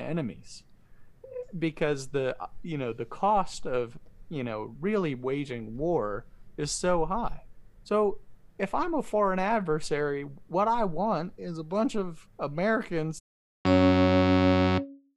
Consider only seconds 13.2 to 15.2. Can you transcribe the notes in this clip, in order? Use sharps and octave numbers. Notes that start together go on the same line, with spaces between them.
F#2 C#4 C#5